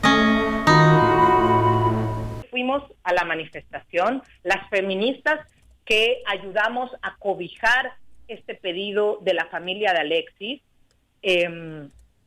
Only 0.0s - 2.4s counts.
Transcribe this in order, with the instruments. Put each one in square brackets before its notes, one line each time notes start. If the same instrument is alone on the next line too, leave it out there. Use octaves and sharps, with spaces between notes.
[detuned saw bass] A3 [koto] C#4 D#5
[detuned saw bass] D#3 [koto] D#4 [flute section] F4 F#4 B5
[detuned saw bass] A2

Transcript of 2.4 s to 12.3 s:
fuimos a la manifestación, las feministas que ayudamos a cobijar este pedido de la familia de Alexis, eh,